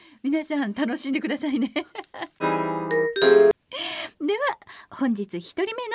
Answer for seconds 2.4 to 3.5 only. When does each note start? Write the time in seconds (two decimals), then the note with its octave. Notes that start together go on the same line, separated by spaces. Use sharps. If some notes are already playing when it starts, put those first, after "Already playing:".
Already playing: E3 G3 C4 D#4 G#4
2.91 A#4
3.16 G4
3.22 G#2 F3 A3 C4 G#4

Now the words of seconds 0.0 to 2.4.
皆さん楽しんでくださいね。